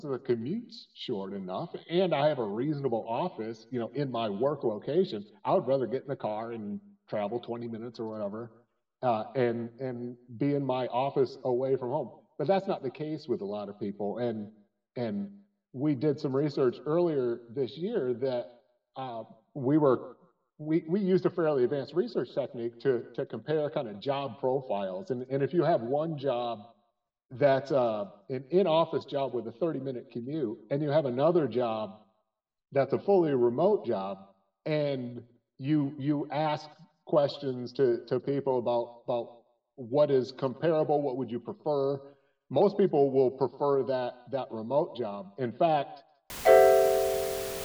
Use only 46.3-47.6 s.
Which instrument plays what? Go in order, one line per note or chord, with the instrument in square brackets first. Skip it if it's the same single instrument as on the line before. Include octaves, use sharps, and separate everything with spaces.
[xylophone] G4 A4 C5 E5 F#5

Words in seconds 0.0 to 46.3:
the commute's short enough and I have a reasonable office, you know, in my work location, I would rather get in the car and travel 20 minutes or whatever uh, and, and be in my office away from home. But that's not the case with a lot of people. And, and we did some research earlier this year that uh, we were we, we used a fairly advanced research technique to, to compare kind of job profiles. And, and if you have one job that's uh, an in-office job with a 30-minute commute, and you have another job that's a fully remote job, and you you ask questions to, to people about, about what is comparable, what would you prefer, most people will prefer that that remote job. In fact,